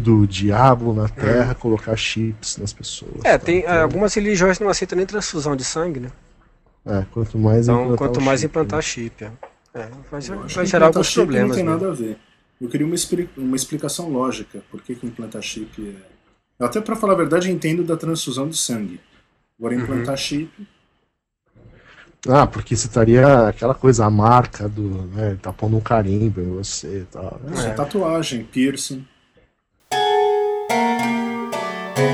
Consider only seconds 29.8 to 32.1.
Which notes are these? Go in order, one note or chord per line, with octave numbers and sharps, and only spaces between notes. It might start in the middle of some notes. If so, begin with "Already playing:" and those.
G#4 A4 F#5
A3 A#3 A#4 F#5
A#3 G4
F#3 A3 D5
C#3 B3 C4 E4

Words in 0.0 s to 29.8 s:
do diabo na Terra colocar chips nas pessoas. É, tá? tem Então, algumas religiões não aceitam nem transfusão de sangue, né? é, quanto mais Então, implantar quanto mais chip, implantar né? chip, é. É, vai, vai gerar alguns problemas. Não tem né? nada a ver. Eu queria uma, expli- uma explicação lógica. Por que, que implantar chip é. Até pra falar a verdade, entendo da transfusão de sangue. Agora, Uhum. implantar chip. Ah, porque você estaria aquela coisa, a marca do. Né, tá pondo um carimbo em você e tal. Isso é tatuagem, piercing.